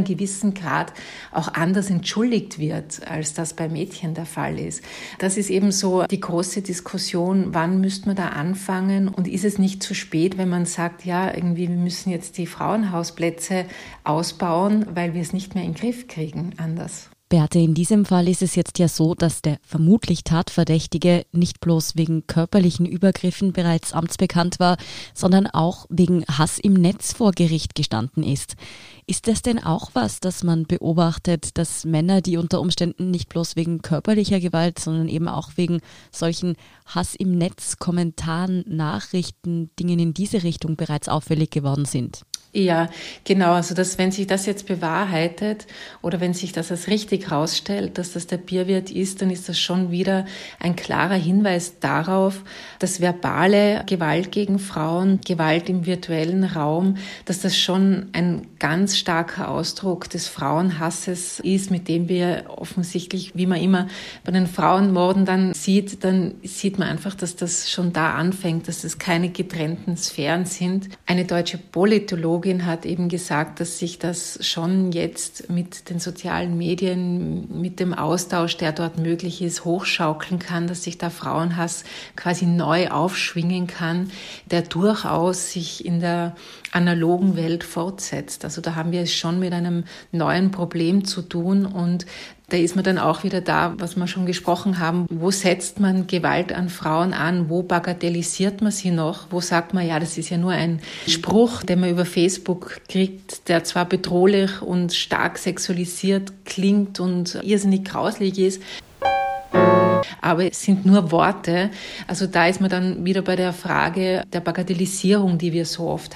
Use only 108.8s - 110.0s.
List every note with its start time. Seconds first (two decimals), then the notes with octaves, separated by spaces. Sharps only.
109.02 C#5 G5
109.54 A2 F3 F#3 C#5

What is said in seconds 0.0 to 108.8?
gewissen Grad auch anders entschuldigt wird, als das bei Mädchen der Fall ist. Das ist eben so die große Diskussion, wann müsste man da anfangen und ist es nicht zu spät, wenn man sagt, ja, irgendwie, wir müssen jetzt die Frauenhausplätze ausbauen, weil wir es nicht mehr in den Griff kriegen anders. Beate, in diesem Fall ist es jetzt ja so, dass der vermutlich Tatverdächtige nicht bloß wegen körperlichen Übergriffen bereits amtsbekannt war, sondern auch wegen Hass im Netz vor Gericht gestanden ist. Ist das denn auch was, das man beobachtet, dass Männer, die unter Umständen nicht bloß wegen körperlicher Gewalt, sondern eben auch wegen solchen Hass im Netz, Kommentaren, Nachrichten, Dingen in diese Richtung bereits auffällig geworden sind? Ja, genau. Also, dass, wenn sich das jetzt bewahrheitet oder wenn sich das als richtig herausstellt, dass das der Bierwirt ist, dann ist das schon wieder ein klarer Hinweis darauf, dass verbale Gewalt gegen Frauen, Gewalt im virtuellen Raum, dass das schon ein ganz starker Ausdruck des Frauenhasses ist, mit dem wir offensichtlich, wie man immer bei den Frauenmorden dann sieht, dann sieht man einfach, dass das schon da anfängt, dass das keine getrennten Sphären sind. Eine deutsche Politologin hat eben gesagt, dass sich das schon jetzt mit den sozialen Medien, mit dem Austausch, der dort möglich ist, hochschaukeln kann, dass sich da Frauenhass quasi neu aufschwingen kann, der durchaus sich in der analogen Welt fortsetzt. Also da haben wir es schon mit einem neuen Problem zu tun und da ist man dann auch wieder da, was wir schon gesprochen haben. Wo setzt man Gewalt an Frauen an? Wo bagatellisiert man sie noch? Wo sagt man, ja, das ist ja nur ein Spruch, den man über Facebook kriegt, der zwar bedrohlich und stark sexualisiert klingt und irrsinnig grauslich ist,